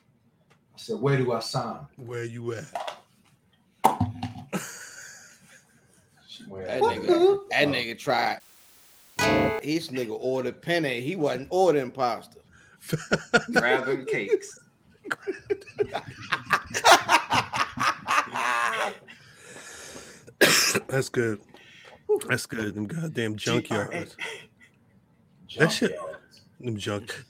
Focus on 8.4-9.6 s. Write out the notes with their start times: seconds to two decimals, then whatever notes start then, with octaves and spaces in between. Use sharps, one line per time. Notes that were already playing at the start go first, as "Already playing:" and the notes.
9.19 D#2 G#2 C#3 A3 G#4 B4